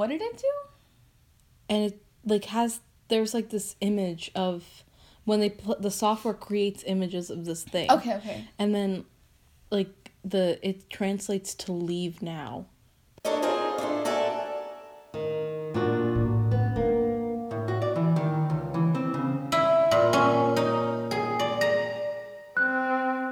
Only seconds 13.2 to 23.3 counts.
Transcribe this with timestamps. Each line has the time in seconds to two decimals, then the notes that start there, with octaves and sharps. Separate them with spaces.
13.25 D4 E4 A4 A#4 C#5 D#5
13.42 C4 D#4 F4 G#4 A#4 C5
13.78 D4 E4 F4 A4
14.05 F#4 A4 A#4 D5 E5 G#5
15.14 D#3
15.74 A#2 D4 F#4
16.15 A2
16.51 F#2 B3
16.76 A#3 D4
17.51 A2
17.68 F#4
17.82 D5
17.96 E3
18.16 D#3
18.50 C#2
18.74 E3
18.95 C4
19.14 C#3
19.52 E4
19.91 A#2
20.13 C#4
20.56 D#4
21.11 G#4
21.39 D5
21.61 A#5
22.57 C4 F#6